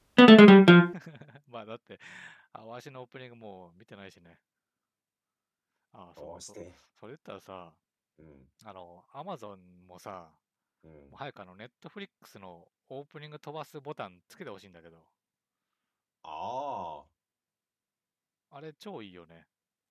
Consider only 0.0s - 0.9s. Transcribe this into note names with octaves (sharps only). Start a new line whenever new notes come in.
B3
A3
G#3
G3
F3